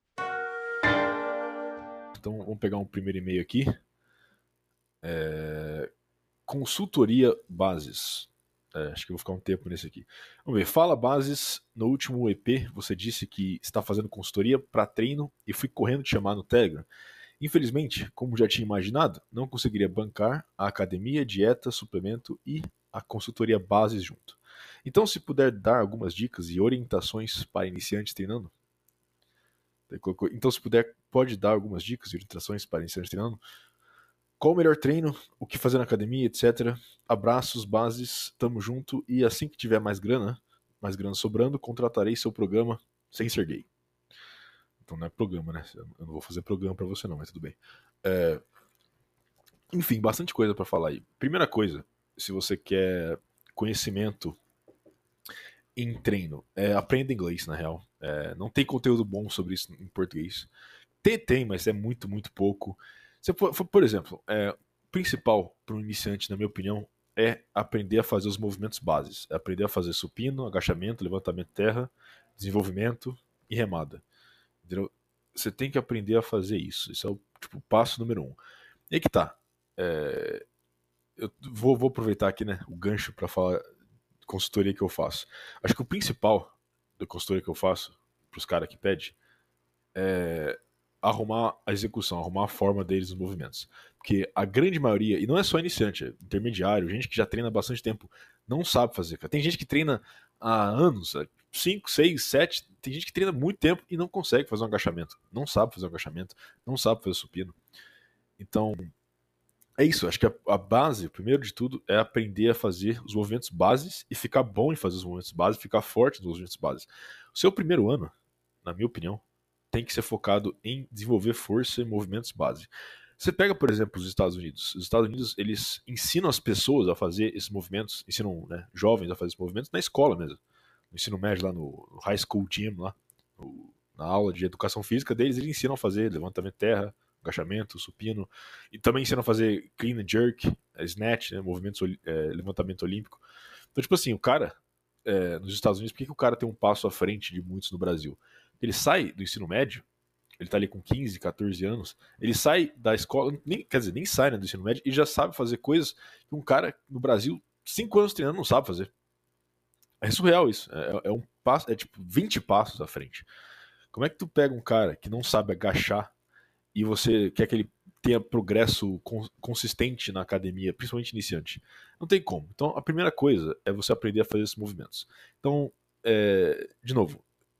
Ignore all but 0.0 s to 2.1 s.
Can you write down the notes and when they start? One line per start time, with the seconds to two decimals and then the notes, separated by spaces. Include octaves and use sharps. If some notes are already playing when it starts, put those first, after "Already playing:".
0.18 F#4 A#4
0.83 G#3 A#3 D4 G5 A6 C7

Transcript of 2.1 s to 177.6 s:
Então, vamos pegar um primeiro e-mail aqui. É... Consultoria Bases. É, acho que vou ficar um tempo nesse aqui. Vamos ver. Fala Bases. No último EP, você disse que está fazendo consultoria para treino e fui correndo te chamar no Telegram. Infelizmente, como já tinha imaginado, não conseguiria bancar a academia, dieta, suplemento e a consultoria Bases junto. Então, se puder dar algumas dicas e orientações para iniciantes treinando. Então, se puder, pode dar algumas dicas e orientações para iniciantes treinando. Qual o melhor treino, o que fazer na academia, etc. Abraços, bases, tamo junto e assim que tiver mais grana, mais grana sobrando, contratarei seu programa sem ser gay. Então não é programa, né? Eu não vou fazer programa para você não, mas tudo bem. É... Enfim, bastante coisa para falar aí. Primeira coisa, se você quer conhecimento em treino. É, aprenda inglês, na real. É, não tem conteúdo bom sobre isso em português. Tem, tem, mas é muito, muito pouco. Você, por, por exemplo, é, principal para um iniciante, na minha opinião, é aprender a fazer os movimentos bases. É aprender a fazer supino, agachamento, levantamento de terra, desenvolvimento e remada. Entendeu? Você tem que aprender a fazer isso. Isso é o tipo, passo número um. E aí que tá. É, eu vou, vou aproveitar aqui né, o gancho para falar consultoria que eu faço. Acho que o principal da consultoria que eu faço para os caras que pedem é arrumar a execução, arrumar a forma deles nos movimentos. Porque a grande maioria, e não é só iniciante, é intermediário, gente que já treina bastante tempo, não sabe fazer. Tem gente que treina há anos, 5, 6, 7, tem gente que treina muito tempo e não consegue fazer um agachamento. Não sabe fazer um agachamento, não sabe fazer supino. Então, é isso, acho que a, a, base, primeiro de tudo, é aprender a fazer os movimentos bases e ficar bom em fazer os movimentos bases, ficar forte nos movimentos bases. O seu primeiro ano, na minha opinião, tem que ser focado em desenvolver força e movimentos base. Você pega, por exemplo, os Estados Unidos. Os Estados Unidos, eles ensinam as pessoas a fazer esses movimentos, ensinam né, jovens a fazer esses movimentos na escola mesmo. No ensino médio, lá no High School Gym, lá, no, na aula de educação física deles, eles ensinam a fazer levantamento de terra, agachamento, supino, e também ensina a fazer clean and jerk, é, snatch, né, movimentos, é, levantamento olímpico. Então, tipo assim, o cara, é, nos Estados Unidos, por que, que o cara tem um passo à frente de muitos no Brasil? Ele sai do ensino médio, ele tá ali com 15, 14 anos, ele sai da escola, nem, quer dizer, nem sai né, do ensino médio e já sabe fazer coisas que um cara no Brasil, 5 anos treinando, não sabe fazer. É surreal isso. É, é, um passo, é tipo 20 passos à frente. Como é que tu pega um cara que não sabe agachar e você quer que ele tenha progresso consistente na academia, principalmente iniciante. Não tem como. Então, a primeira coisa é você aprender a fazer esses movimentos. Então, é, de novo,